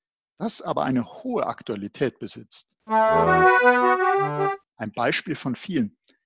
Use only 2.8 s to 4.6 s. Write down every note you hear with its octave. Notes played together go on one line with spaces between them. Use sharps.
A3
E2
F#4
B4
B3
F#4
G4
D3
G4